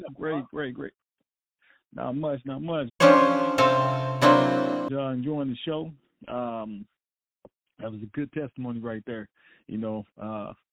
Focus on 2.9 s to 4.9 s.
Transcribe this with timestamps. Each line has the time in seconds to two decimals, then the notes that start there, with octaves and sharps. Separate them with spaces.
3.00 F3 C#4 D4 G4 C5 C#5
3.58 C3 C4 A4 F5
4.21 F#3 A#3 C4 D4 E4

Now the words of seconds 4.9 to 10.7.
Uh, enjoying the show. Um, that was a good testimony right there. You know, uh,